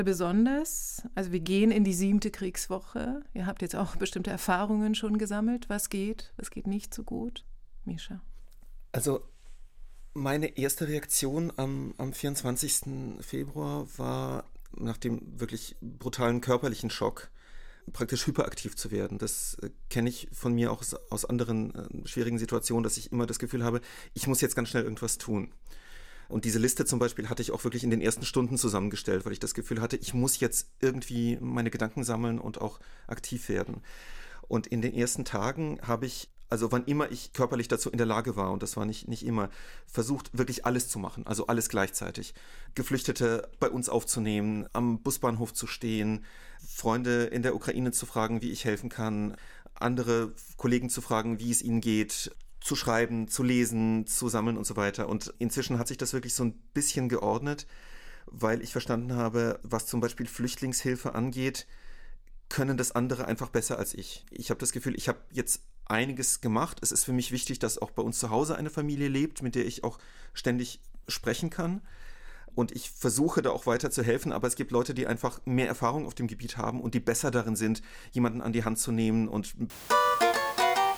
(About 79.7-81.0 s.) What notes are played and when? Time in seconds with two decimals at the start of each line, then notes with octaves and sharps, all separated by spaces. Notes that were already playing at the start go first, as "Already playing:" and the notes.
79.90 B4 D5
80.21 F4 A#4
80.34 C#5 A5
80.58 F#4 B4 F5
80.76 G4 A#5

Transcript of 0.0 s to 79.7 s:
besonders? Also wir gehen in die siebte Kriegswoche. Ihr habt jetzt auch bestimmte Erfahrungen schon gesammelt. Was geht, was geht nicht so gut? Misha. Also meine erste Reaktion am, am 24. Februar war nach dem wirklich brutalen körperlichen Schock praktisch hyperaktiv zu werden. Das äh, kenne ich von mir auch aus, aus anderen äh, schwierigen Situationen, dass ich immer das Gefühl habe, ich muss jetzt ganz schnell irgendwas tun. Und diese Liste zum Beispiel hatte ich auch wirklich in den ersten Stunden zusammengestellt, weil ich das Gefühl hatte, ich muss jetzt irgendwie meine Gedanken sammeln und auch aktiv werden. Und in den ersten Tagen habe ich also wann immer ich körperlich dazu in der Lage war, und das war nicht, nicht immer, versucht wirklich alles zu machen, also alles gleichzeitig. Geflüchtete bei uns aufzunehmen, am Busbahnhof zu stehen, Freunde in der Ukraine zu fragen, wie ich helfen kann, andere Kollegen zu fragen, wie es ihnen geht, zu schreiben, zu lesen, zu sammeln und so weiter. Und inzwischen hat sich das wirklich so ein bisschen geordnet, weil ich verstanden habe, was zum Beispiel Flüchtlingshilfe angeht, können das andere einfach besser als ich. Ich habe das Gefühl, ich habe jetzt einiges gemacht. Es ist für mich wichtig, dass auch bei uns zu Hause eine Familie lebt, mit der ich auch ständig sprechen kann. Und ich versuche da auch weiter zu helfen, aber es gibt Leute, die einfach mehr Erfahrung auf dem Gebiet haben und die besser darin sind, jemanden an die Hand zu nehmen und